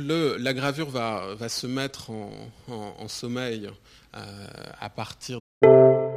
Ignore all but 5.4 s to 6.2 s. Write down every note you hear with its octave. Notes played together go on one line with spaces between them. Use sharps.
C3 A4